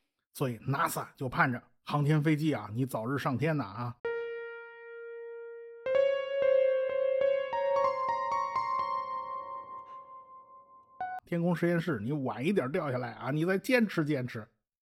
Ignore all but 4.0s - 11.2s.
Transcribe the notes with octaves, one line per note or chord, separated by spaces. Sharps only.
A#4
C5
C#5
C5
C5
C#5
A#5
C#6
C6
A#5
C#6
C6
C6
F#5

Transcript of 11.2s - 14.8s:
天空实验室你晚一点掉下来啊，你再坚持坚持。